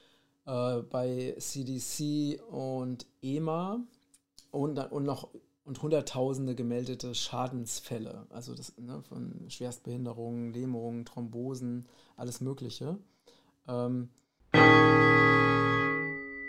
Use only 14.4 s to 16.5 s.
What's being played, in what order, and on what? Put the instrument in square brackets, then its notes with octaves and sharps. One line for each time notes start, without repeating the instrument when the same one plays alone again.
[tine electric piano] G#1 A#2 A5 [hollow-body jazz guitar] D#3 [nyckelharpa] C#4 G#4 [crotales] B6